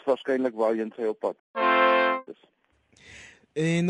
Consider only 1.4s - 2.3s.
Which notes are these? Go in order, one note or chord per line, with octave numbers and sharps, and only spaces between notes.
A3 C4 F4 C5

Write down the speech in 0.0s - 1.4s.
waarskynlik waar hy in sy op pad